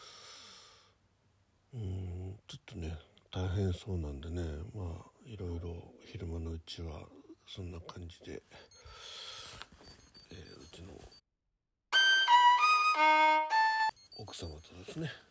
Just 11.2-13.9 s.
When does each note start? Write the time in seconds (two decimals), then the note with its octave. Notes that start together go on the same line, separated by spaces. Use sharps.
11.93 G6
12.30 B5
12.61 D#6
12.97 D#4
13.51 A5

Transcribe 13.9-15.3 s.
奥様とですね、